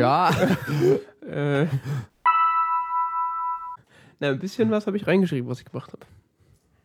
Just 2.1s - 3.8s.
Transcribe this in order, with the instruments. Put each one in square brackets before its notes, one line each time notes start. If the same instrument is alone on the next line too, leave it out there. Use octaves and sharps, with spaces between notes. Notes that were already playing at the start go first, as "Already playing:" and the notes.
[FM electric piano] B5 E6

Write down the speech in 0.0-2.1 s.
Ja. Äh,